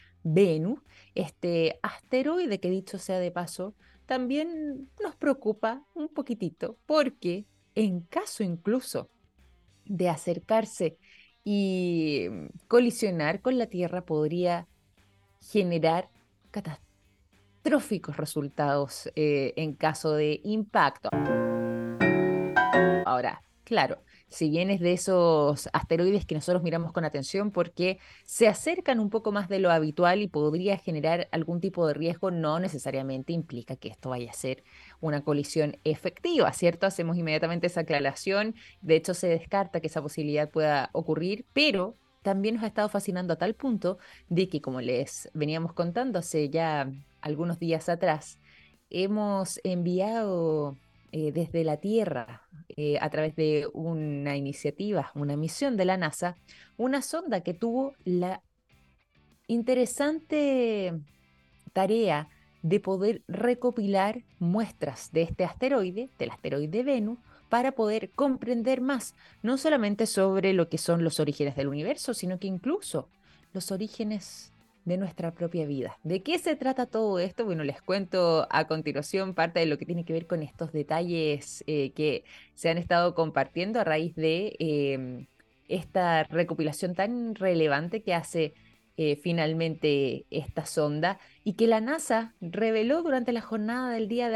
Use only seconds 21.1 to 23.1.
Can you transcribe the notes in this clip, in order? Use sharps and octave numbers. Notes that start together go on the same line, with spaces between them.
D2
A#2 C5
D2 F#3 E4 A#6 D7
F#5 B5 G6
F2 F#4 C#5 F5 A#6